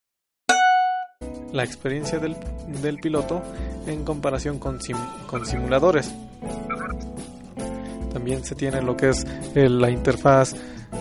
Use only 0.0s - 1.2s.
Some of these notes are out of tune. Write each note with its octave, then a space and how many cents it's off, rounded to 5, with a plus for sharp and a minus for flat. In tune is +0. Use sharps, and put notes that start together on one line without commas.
F#5 -5